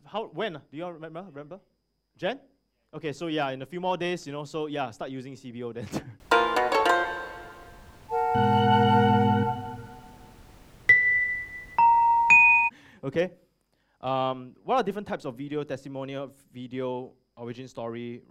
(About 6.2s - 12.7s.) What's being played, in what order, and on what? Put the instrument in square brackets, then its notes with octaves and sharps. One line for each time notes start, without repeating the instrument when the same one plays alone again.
[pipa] E3 F3 A#3 F4
B2
A4 C#5
F3 C5
[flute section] A#4 F#5 A5
[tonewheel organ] G#2 B2 F#6
[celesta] B6
[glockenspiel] A#5
D#7